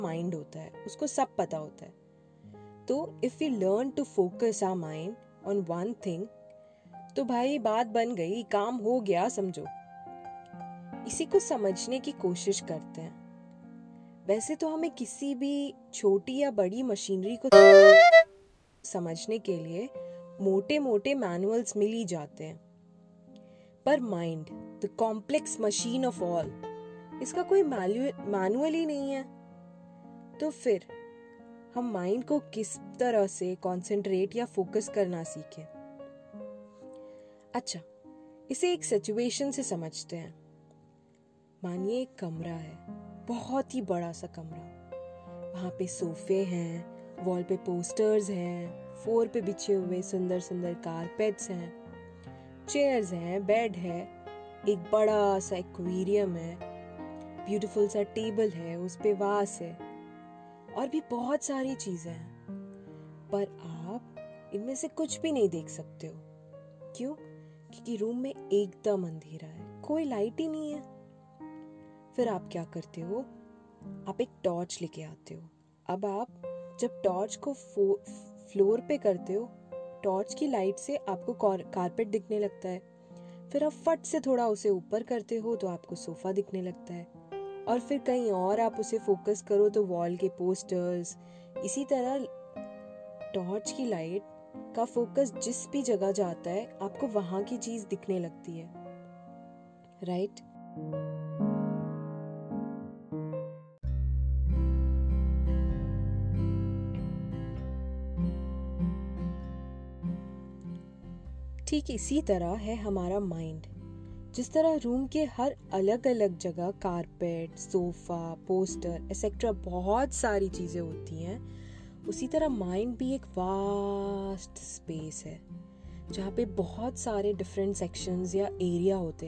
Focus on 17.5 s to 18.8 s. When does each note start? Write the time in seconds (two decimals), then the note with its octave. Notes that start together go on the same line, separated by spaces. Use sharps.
17.52 G3 D#5
17.62 E5
17.72 D5
17.82 D#5
17.93 E5
18.02 F5
18.11 E5